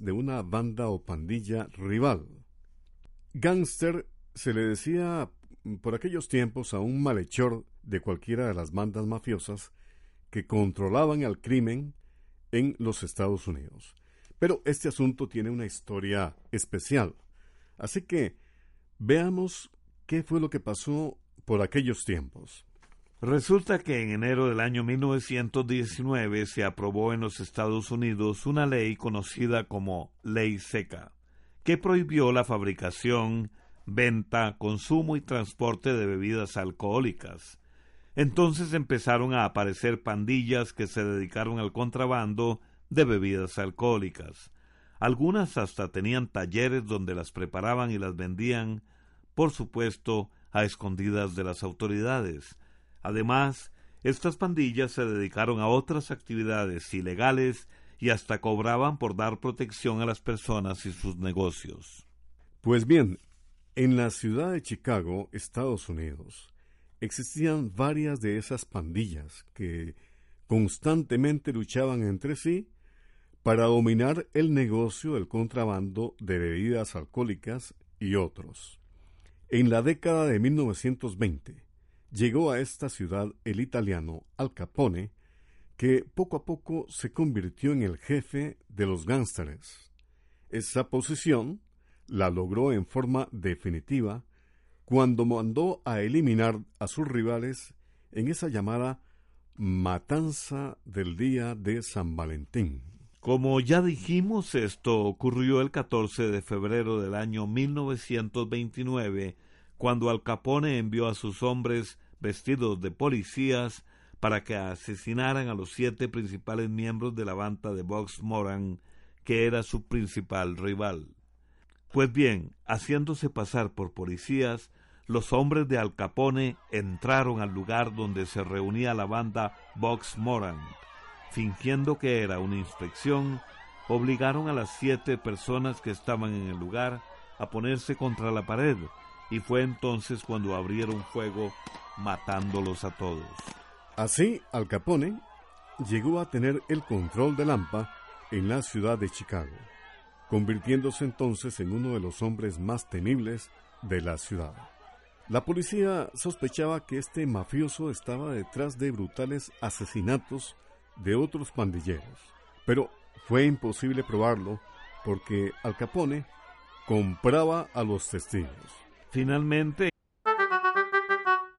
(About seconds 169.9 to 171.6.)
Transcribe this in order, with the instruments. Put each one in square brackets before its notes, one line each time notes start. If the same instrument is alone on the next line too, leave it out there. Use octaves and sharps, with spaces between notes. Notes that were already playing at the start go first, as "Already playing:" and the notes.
[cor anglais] A4
G4
F#4
F#4
G4
G4
G4
F#4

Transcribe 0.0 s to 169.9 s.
de una banda o pandilla rival. Gángster se le decía por aquellos tiempos a un malhechor de cualquiera de las bandas mafiosas que controlaban el crimen en los Estados Unidos. Pero este asunto tiene una historia especial. Así que veamos qué fue lo que pasó por aquellos tiempos. Resulta que en enero del año 1919 se aprobó en los Estados Unidos una ley conocida como Ley Seca, que prohibió la fabricación, venta, consumo y transporte de bebidas alcohólicas. Entonces empezaron a aparecer pandillas que se dedicaron al contrabando de bebidas alcohólicas. Algunas hasta tenían talleres donde las preparaban y las vendían, por supuesto, a escondidas de las autoridades. Además, estas pandillas se dedicaron a otras actividades ilegales y hasta cobraban por dar protección a las personas y sus negocios. Pues bien, en la ciudad de Chicago, Estados Unidos, existían varias de esas pandillas que constantemente luchaban entre sí para dominar el negocio del contrabando de bebidas alcohólicas y otros. En la década de 1920 llegó a esta ciudad el italiano Al Capone, que poco a poco se convirtió en el jefe de los gánsteres. Esa posición la logró en forma definitiva cuando mandó a eliminar a sus rivales en esa llamada matanza del día de San Valentín. Como ya dijimos, esto ocurrió el 14 de febrero del año 1929, cuando Al Capone envió a sus hombres vestidos de policías para que asesinaran a los siete principales miembros de la banda de Box Moran, que era su principal rival. Pues bien, haciéndose pasar por policías, los hombres de Al Capone entraron al lugar donde se reunía la banda Box Moran. Fingiendo que era una inspección, obligaron a las siete personas que estaban en el lugar a ponerse contra la pared, y fue entonces cuando abrieron fuego matándolos a todos. Así, Al Capone llegó a tener el control de Lampa en la ciudad de Chicago, convirtiéndose entonces en uno de los hombres más temibles de la ciudad. La policía sospechaba que este mafioso estaba detrás de brutales asesinatos de otros pandilleros, pero fue imposible probarlo porque Al Capone compraba a los testigos. Finalmente,